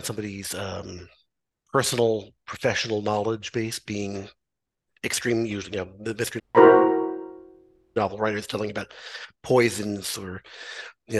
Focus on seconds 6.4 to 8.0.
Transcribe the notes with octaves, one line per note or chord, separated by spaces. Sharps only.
E4 F#4 A#4 C5 A#5 B5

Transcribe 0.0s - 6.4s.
somebody's um, personal professional knowledge base being extreme usually you know the mystery